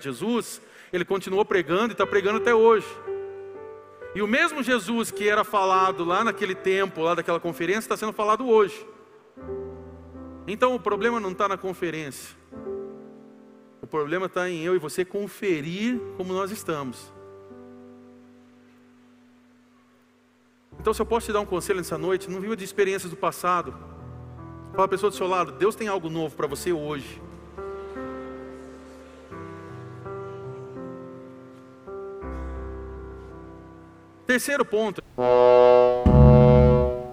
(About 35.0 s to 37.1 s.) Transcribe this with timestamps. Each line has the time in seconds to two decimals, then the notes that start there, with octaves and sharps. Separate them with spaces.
35.19 B2
36.06 D1 C#2 B2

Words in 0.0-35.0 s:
de Jesus, ele continuou pregando e está pregando até hoje. E o mesmo Jesus que era falado lá naquele tempo, lá daquela conferência, está sendo falado hoje. Então o problema não está na conferência. O problema está em eu e você conferir como nós estamos. Então, se eu posso te dar um conselho nessa noite, não viva de experiências do passado. Fala a pessoa do seu lado, Deus tem algo novo para você hoje. Terceiro ponto